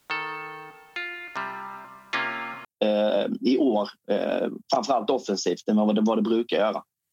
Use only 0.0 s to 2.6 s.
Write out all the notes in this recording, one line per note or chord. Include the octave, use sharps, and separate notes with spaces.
D#3 A4
F4
C3 G3
C3 A#3 C#4 F4